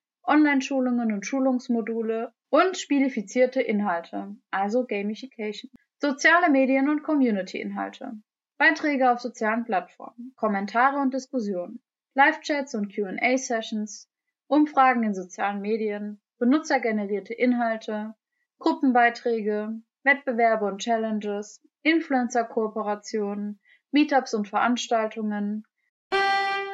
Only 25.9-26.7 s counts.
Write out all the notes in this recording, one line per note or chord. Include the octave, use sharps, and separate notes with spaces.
G4